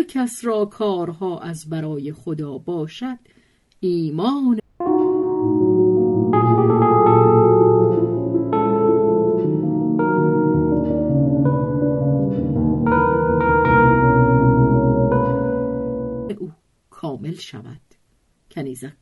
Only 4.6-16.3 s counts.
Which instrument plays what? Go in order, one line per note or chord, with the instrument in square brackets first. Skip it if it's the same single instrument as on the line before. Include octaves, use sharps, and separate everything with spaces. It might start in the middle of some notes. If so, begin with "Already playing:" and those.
[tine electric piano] F4
[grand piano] D#4 [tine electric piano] F#4
[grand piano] D#4
D#4
A2
F#3
F#3
A#3
A2
[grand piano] A#2 [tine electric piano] G#4
[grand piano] E4
[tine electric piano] G4
[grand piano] A#2 [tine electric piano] A4
[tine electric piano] G#4
[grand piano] F#3
[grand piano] A#2 [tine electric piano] A4
[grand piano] A#2
F#3
E4
F3
E4
C#4
E4
[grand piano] G#3 [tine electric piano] A4
[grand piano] G#3
E4
F3
F#3
D#3
A#3
A#3
[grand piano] F#3 [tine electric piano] A#4
[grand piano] D#3
D#3
D#2
D4
D4
C#3
D4
[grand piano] C#3 [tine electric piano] B4
[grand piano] D4
D4
C#3
G3
D#2
D#2
D#2
[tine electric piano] A#4
[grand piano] E3 [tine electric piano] B4
[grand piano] E3
D#2
[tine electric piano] A#4
[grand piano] D#2
[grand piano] C2 [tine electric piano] A#4
[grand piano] B2
C#4
C#4
C2
G#3
C#4
C#4
[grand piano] A#3 [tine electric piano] B4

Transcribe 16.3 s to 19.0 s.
او کامل شود. کنیزک